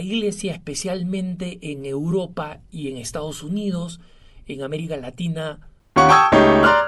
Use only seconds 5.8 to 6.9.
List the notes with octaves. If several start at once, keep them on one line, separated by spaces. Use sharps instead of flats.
D#2 C#4 F4 F#5 C#6
G5 A5 C#6 D#6 E6 G#6
C#2 A3 D#4 G4 C#5
D5 A#5 C6 D6 F6 F#6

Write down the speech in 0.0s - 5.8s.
Iglesia, especialmente en Europa y en Estados Unidos. En América Latina